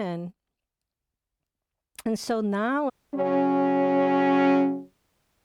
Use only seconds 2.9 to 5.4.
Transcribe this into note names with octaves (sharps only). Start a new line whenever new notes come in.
C#3 F#3 C#4